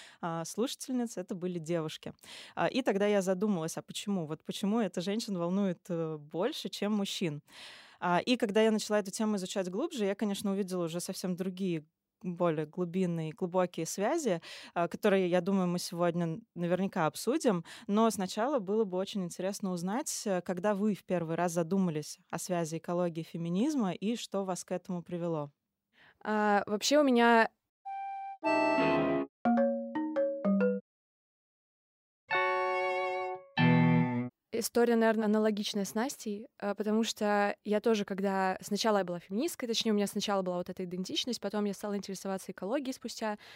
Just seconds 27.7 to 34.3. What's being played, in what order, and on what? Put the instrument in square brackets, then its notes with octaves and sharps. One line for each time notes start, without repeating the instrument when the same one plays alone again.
[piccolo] G5
[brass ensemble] A#1 D#4 G4 [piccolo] E5 [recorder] A5
[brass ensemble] E2 D#3 C4 [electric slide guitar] C#4 F4 G#4
[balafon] A#3
C#5
D#4
C#5
G3
B4
[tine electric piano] F#4 F#5 A5 [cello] C#5
[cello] B2 [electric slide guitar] E3 G5 [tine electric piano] A5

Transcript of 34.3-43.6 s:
История, наверное, аналогичная с Настей, э, потому что я тоже, когда сначала я была феминисткой, точнее, у меня сначала была вот эта идентичность, потом я стала интересоваться экологией спустя